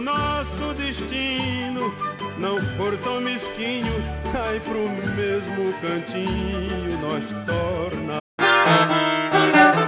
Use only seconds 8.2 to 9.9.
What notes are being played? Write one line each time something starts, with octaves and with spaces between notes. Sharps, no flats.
A#2 F4 G4
D#3 E3 A3
D#3 E4
D#2 F#4 G4
F#3 D4 G4
E3 A4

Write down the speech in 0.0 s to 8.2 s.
nosso destino não for tão mesquinho, cai pro mesmo cantinho, nós torna